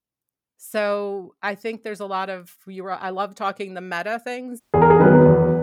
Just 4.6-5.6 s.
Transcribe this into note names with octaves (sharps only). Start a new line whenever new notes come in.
E2 G#4
A#4
G#4
D#3 F#3 B3 B4
E2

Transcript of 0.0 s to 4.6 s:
so i think there's a lot of you were i love talking the meta things.